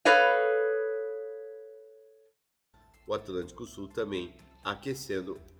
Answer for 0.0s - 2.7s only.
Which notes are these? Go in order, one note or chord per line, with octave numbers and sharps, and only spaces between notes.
A4 B4 C#5 D#5 F5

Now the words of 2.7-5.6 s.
o Atlântico Sul também aquecendo.